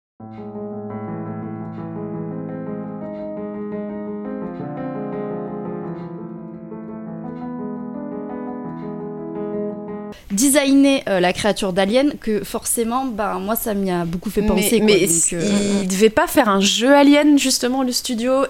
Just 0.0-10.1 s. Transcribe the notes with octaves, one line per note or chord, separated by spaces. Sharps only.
A2
G#3
G#3
A2
A2
E3
A2
A2
E3
E3
G#3
E3
C4
C4
G#3
G#3
D#4
D#4
G#3
G#3
G#3
D#4
G#3
C4
F3
D3
C4
G#3
G#3
F3
G#3
F3
E3
E3
A3
E4
E4
A3
A3
E3
B3
B3
G#3
G#3
D4
G#3
B3
B3
E3
G#3
G#3
E4
G#3
G#3
G#3
G#3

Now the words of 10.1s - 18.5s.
designé euh, la créature d'Alien que forcément ben moi ça m'y a beaucoup fait penser mais quoi, mais donc, euh, ils devaient pas faire un jeu Alien justement le studio